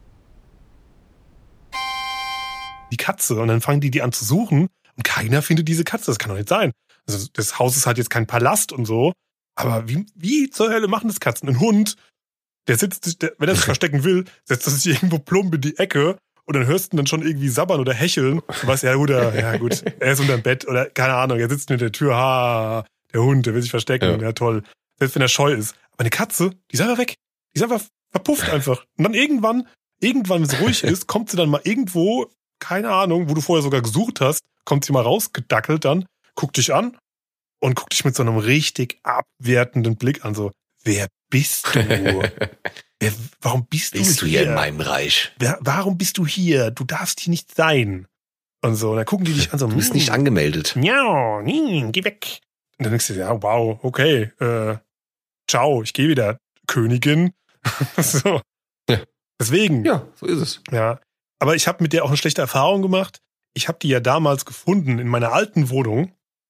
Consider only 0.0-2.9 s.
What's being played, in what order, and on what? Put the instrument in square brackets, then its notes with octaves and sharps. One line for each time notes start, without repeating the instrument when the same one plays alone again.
[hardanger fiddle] G5 C6